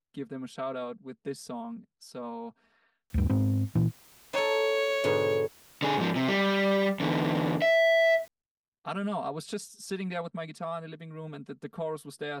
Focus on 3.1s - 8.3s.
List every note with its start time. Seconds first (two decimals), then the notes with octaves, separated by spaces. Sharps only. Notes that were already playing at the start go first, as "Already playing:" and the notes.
3.14 D2 G2
3.29 G#2 B3 C4
3.75 A#2 E3
4.33 D#4 A4 C#5
5.04 G#2 B2 D3
5.82 D3 G#4
5.98 G#2 F3
6.16 C3
6.28 G3
7.00 E2 D3
7.62 E5